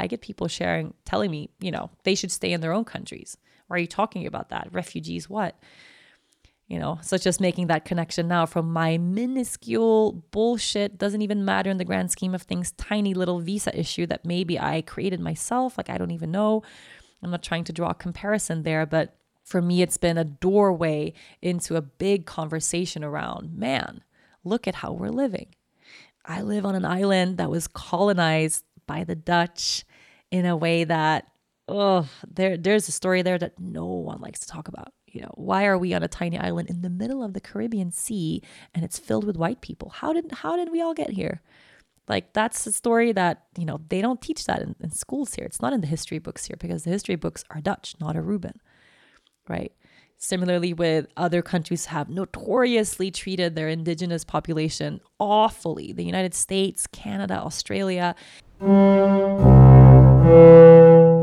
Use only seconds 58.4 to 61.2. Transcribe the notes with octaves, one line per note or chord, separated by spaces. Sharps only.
G3
C2
E3